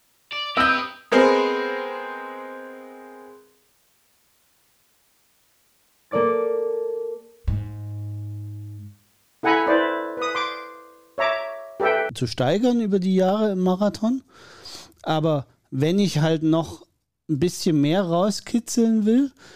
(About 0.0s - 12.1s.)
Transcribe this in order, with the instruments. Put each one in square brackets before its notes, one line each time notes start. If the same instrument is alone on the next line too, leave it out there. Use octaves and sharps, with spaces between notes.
[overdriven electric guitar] D5
[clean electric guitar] C4 A#4 D#5 [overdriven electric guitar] G4 B4 [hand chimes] D#6 [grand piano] E6 G6
[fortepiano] G#3 B3 C4 G#4 A#4 C5
[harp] A#3 A4 D5 D6 A6
[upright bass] G#2
[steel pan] E4 A4 F#5 G#5 A#5 B5
E4 B4 C5 D5
B4 D#6
C6 D6
C#5 E5 A#5 D6
G4 A4 B4 E5 G5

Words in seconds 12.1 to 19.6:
zu steigern über die Jahre im Marathon. Aber wenn ich halt noch ein bisschen mehr rauskitzeln will,